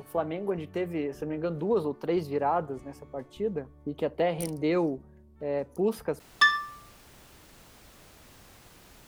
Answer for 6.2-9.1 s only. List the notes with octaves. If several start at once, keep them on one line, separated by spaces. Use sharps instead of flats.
D6 A6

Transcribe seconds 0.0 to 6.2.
Flamengo, onde teve, se não me engano, duas ou três viradas nessa partida, e que até rendeu é, Puskas